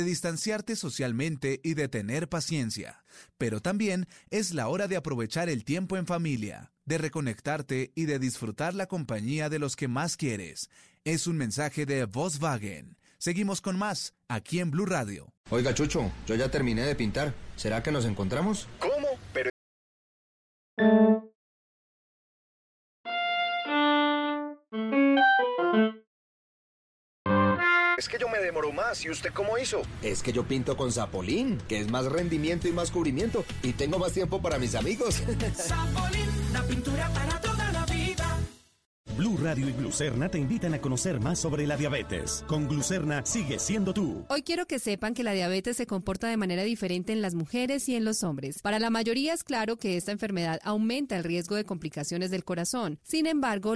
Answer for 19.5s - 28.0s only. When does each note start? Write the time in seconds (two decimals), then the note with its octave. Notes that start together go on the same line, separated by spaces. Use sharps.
20.79 G#3 A3 A6
23.06 F5
23.67 D4
24.73 A3
24.92 C#4
25.17 G5
25.39 B4
25.58 F4
25.73 A3
27.26 G2 C5
27.59 F4 F5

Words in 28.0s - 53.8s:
es que yo me demoro más. ¿Y usted cómo hizo? Es que yo pinto con Zapolín, que es más rendimiento y más cubrimiento. Y tengo más tiempo para mis amigos. Zapolín, la pintura para vida. Blue Radio y Glucerna te invitan a conocer más sobre la diabetes. Con Glucerna sigue siendo tú. Hoy quiero que sepan que la diabetes se comporta de manera diferente en las mujeres y en los hombres. Para la mayoría es claro que esta enfermedad aumenta el riesgo de complicaciones del corazón. Sin embargo,